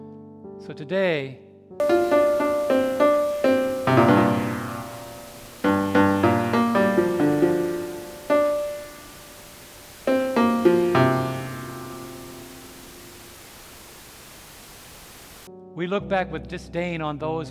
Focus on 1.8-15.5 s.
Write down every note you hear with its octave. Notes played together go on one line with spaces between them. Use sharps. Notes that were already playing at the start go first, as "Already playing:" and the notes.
Already playing: D4
F4
D4
D4
C4
D4
C4
C3
A#2
G2
A#2
G2
G2
A#2
A#3
G3
F3
D3
F3
D4
C4
A#3
F3
C3